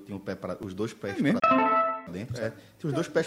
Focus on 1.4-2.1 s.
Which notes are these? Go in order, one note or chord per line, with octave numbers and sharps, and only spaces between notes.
E5
C4
A4
E5